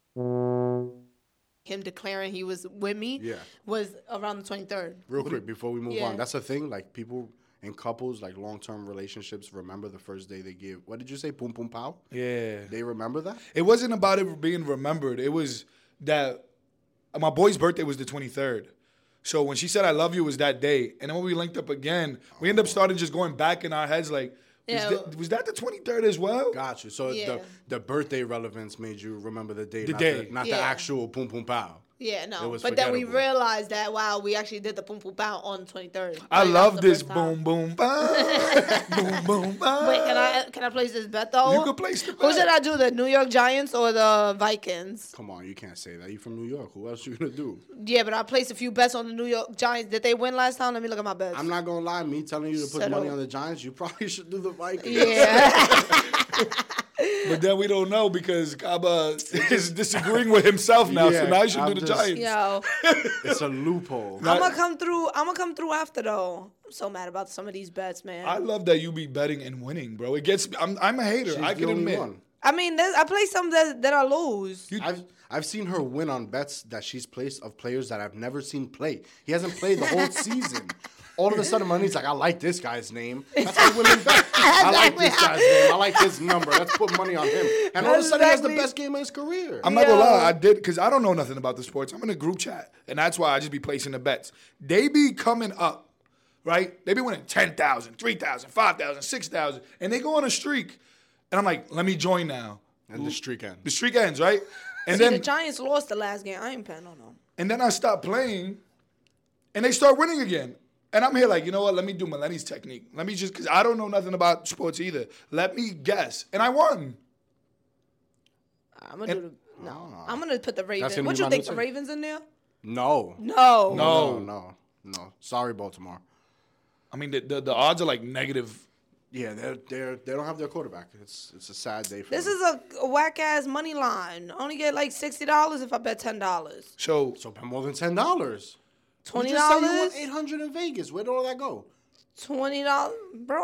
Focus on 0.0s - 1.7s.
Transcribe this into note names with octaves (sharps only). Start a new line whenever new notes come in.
B2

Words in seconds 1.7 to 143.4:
him declaring he was with me. Yeah. was around the twenty third. Real quick before we move Yeah. on, that's a thing. Like people in couples, like long term relationships, remember the first day they give. What did you say? Pum pum pow. Yeah. They remember that. It wasn't about it being remembered. It was that my boy's birthday was the 23rd. So when she said I love you was that day. And then when we linked up again, we ended up oh. starting just going back in our heads like, was, Yeah. that, was that the 23rd as well? Gotcha. So Yeah. the the birthday relevance made you remember the day, The not day. the, not the actual pum pum pow. Yeah, It no. was But then we realized that wow, we actually did the boom boom bow on the twenty third. I love this boom boom bam, boom boom bam. Wait, can I can I place this bet though? You could place the Who should I do? The New York Giants or the Vikings? Come on, you can't say that. You from New York. Who else you gonna do? Yeah, but I placed a few bets on the New York Giants. Did they win last time? Let me look at my bets. I'm not gonna lie. Me telling you to put Settle. money on the Giants, you probably should do the Vikings. Yeah. But then we don't know because Kaba is disagreeing with himself now. so now you should I'm do the just- Giants. Yo, it's a loophole. I'm gonna come through. I'm gonna come through after though. I'm so mad about some of these bets, man. I love that you be betting and winning, bro. It gets. I'm. I'm a hater. She's I the can only admit. one. I mean, there's, I play some that that I lose. I've I've seen her win on bets that she's placed of players that I've never seen play. He hasn't played the whole season. All of a sudden, money's like, I like this guy's name. That's how women bet. I like this guy's name. I like his number. Let's put money on him. And all of a sudden, he has the best game of his career. I'm not gonna lie, I did because I don't know nothing about the sports. I'm in a group chat, and that's why I just be placing the bets. They be coming up, right? They be winning 10,000, 3,000, 5,000, 6,000, and they go on a streak. And I'm like, let me join now. and the streak ends. The streak ends, right? And See, the Giants lost the last game. I ain't paying no no. and then I stop playing, and they start winning again. And I'm here like, you know what? Let me do Maleni's technique. Let me just because I don't know nothing about sports either. Let me guess, and I won. I'm gonna do the no. I'm gonna put the Ravens. gonna What be you my think? new The thing. Ravens in there? No. No. No. No, no, no. Sorry, Baltimore. I mean, the, the, the odds are like negative. Yeah, they're they're they don't have their quarterback. It's it's a sad day for This them. is a, a whack ass money line. Only get like sixty dollars if I bet ten dollars. So so bet more than ten dollars. Twenty You just said you won dollars. eight hundred in Vegas. Where did all that go? Twenty dollars, bro.